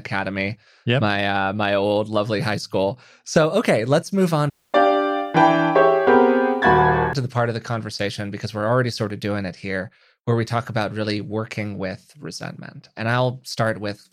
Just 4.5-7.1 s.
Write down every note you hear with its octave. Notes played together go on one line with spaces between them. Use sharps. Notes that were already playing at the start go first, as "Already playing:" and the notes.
D4 G4 D5 F5
E3 D4 E4 B4 G5 A5
G4 G#4 C#5 E5
B3 C4 G4 G#4 A#4
D#1 D#2 F#4 B5 G#6 A6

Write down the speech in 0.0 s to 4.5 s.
Academy, Yep. my uh, my old lovely high school. So, okay, let's move on